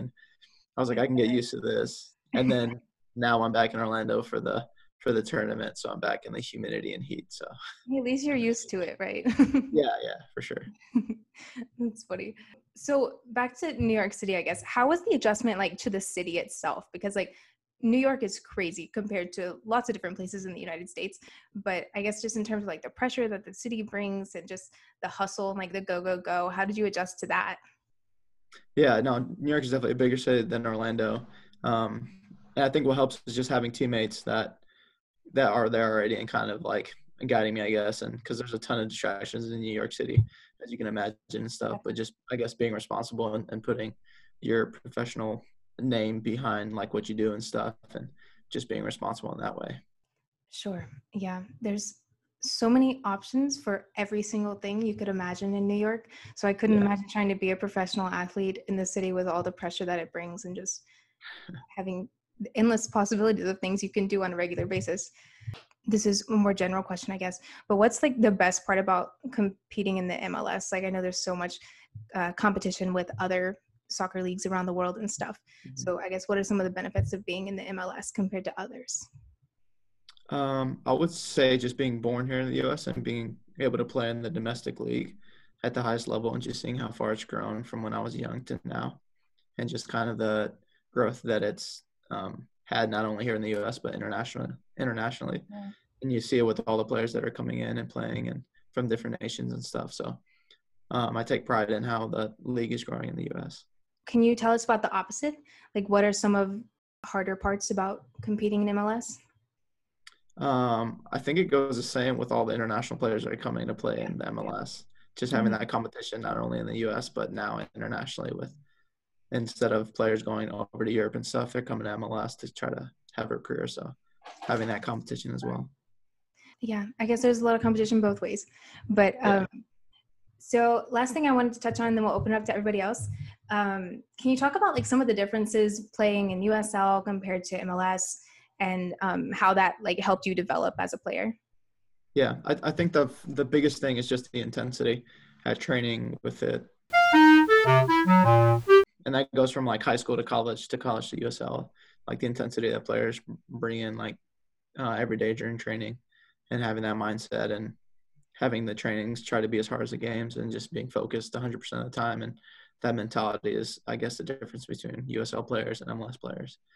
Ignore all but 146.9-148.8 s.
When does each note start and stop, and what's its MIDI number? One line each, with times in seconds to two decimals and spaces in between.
146.93 147.13 77
147.14 147.38 63
147.49 147.62 69
147.65 147.79 48
147.88 148.00 64
148.06 148.21 54
148.24 148.52 46
148.69 148.78 67